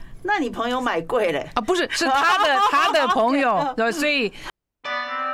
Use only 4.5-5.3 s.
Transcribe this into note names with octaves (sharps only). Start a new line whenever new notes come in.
B3 D5
C4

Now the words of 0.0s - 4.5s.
那你朋友买贵嘞？啊，不是，是他的 他的朋友， 对，所以